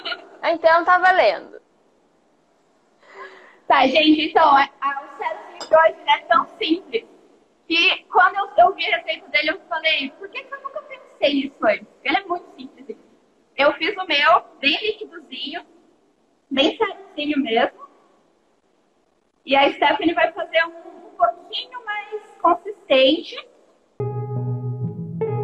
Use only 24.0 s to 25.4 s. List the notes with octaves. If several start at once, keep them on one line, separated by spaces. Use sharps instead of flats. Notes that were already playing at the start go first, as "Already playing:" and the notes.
Already playing: B2 G#4
B2
A2 E3
A4
B2 G#4